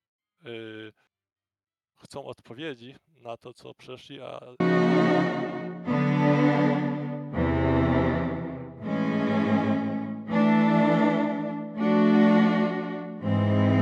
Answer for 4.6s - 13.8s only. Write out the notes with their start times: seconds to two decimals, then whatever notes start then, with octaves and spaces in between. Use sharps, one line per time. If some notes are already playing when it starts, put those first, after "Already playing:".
Already playing: C#3 F3 A#3 D#4 F#4
5.85 D3 F#3 B3 D4
7.33 E2 C3 E3
8.81 A2 E3 G#3 C#4
10.28 E3 A3 D4
11.76 F3 A3 D4 F#4
13.23 G#2 E3 G#3 C4